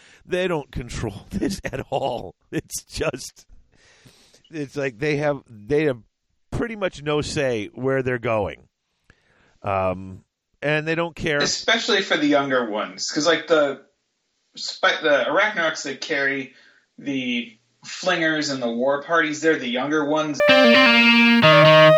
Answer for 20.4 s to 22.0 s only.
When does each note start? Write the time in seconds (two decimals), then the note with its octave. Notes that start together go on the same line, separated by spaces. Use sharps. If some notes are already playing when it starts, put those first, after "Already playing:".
Already playing: D5
20.49 C4
20.64 A#3
20.74 C4
20.86 A#3
21.43 D#3 D#5
21.53 D5
21.62 D#3 D#5